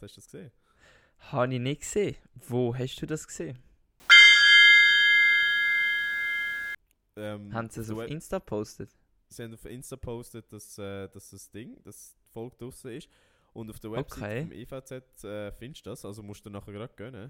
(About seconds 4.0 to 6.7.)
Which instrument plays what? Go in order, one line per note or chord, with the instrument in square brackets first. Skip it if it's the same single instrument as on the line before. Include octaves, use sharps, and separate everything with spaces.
[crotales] F6 G6 G#6 C7 G7